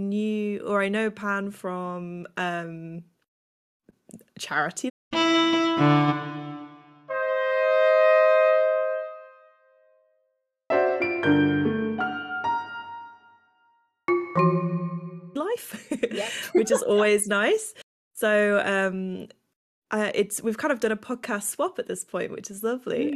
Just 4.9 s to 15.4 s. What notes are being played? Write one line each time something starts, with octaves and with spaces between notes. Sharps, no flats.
E4
D3
C5 D#5
F#4 C5 D5 E5
F4 D7
G2 D3 A#4 G6
A3
F#5 F6
A#5
F4
E3 F3 F#4